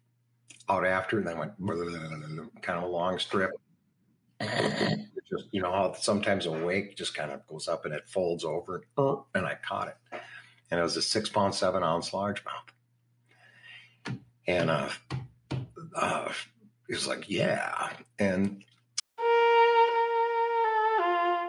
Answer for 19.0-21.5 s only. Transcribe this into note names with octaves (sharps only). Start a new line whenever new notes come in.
A#4
A#4
A4
F4